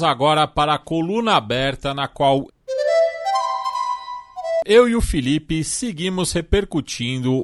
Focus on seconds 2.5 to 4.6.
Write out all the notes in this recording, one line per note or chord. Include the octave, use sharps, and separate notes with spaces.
C5
D5
E5
G5
C6
B5
C6
B5
F#5
E5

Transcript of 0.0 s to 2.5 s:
agora para a coluna aberta na qual